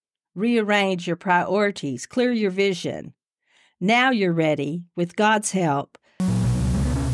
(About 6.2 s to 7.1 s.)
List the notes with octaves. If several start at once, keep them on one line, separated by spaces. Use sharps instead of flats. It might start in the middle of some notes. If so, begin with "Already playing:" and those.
Already playing: F#3
A#2
B2
C#2
C#2 G#3
B3
B2
C#4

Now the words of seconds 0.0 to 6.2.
Rearrange your priorities, clear your vision. Now you're ready, with God's help,